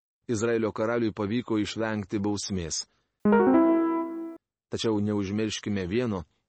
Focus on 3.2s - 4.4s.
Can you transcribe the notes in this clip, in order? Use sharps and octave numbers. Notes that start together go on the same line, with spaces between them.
G#3
A#4
F#4
C4
E4